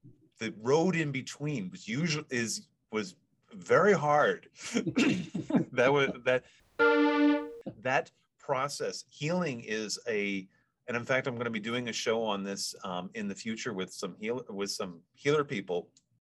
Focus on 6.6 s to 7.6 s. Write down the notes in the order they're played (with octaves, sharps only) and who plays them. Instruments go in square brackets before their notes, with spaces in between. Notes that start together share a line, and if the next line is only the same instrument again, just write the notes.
[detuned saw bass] D4 [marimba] A#4 F6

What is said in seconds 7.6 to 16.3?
that process. Healing is a, and in fact, I'm going to be doing a show on this um, in the future with some heal with some healer people,